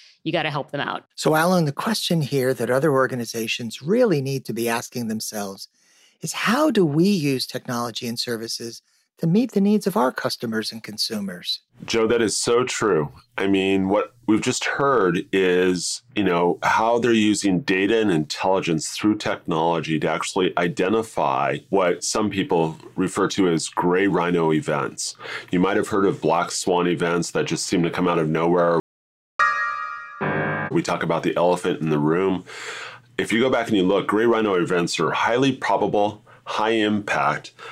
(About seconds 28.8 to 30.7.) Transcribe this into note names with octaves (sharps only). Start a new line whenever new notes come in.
D6 D#6 F6 G#6 A#6
G#1 D2 G3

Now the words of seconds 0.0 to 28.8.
You got to help them out. So, Alan, the question here that other organizations really need to be asking themselves is how do we use technology and services to meet the needs of our customers and consumers. Joe, that is so true. I mean, what we've just heard is, you know, how they're using data and intelligence through technology to actually identify what some people refer to as gray rhino events. You might have heard of black swan events that just seem to come out of nowhere.